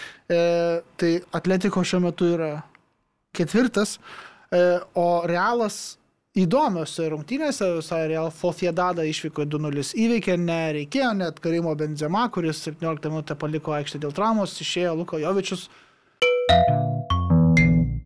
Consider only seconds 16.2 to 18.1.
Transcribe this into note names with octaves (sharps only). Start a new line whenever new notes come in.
B4 D7
F2 F3 E5 F5
A#2 D3
F2 C#6
E2
A#1 D3 C7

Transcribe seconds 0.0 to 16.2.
E, tai Atletiko šiuo metu yra ketvirtas, e, o Realas įdomiose rungtynėse, visai Real Fofiedada išvyko 2-0 įveikė, nereikėjo net Karimo Benzema, kuris 17 minutę paliko aikštę dėl traumos, išėjo Luko Jovičius,